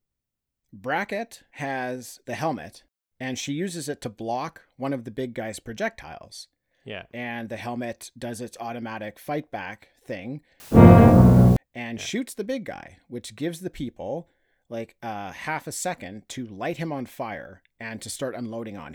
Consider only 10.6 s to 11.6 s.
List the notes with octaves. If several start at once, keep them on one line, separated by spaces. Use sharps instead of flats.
F1 G#2 B2 F3 A#3
B1 G#2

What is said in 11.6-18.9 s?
and shoots the big guy, which gives the people like uh, half a second to light him on fire and to start unloading on